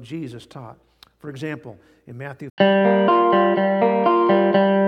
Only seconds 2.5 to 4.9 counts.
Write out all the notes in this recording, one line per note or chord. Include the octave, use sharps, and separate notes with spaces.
G3
A#3
F4
G3
G3
A#3
F4
G3
G3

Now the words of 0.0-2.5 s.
Jesus taught. For example, in Matthew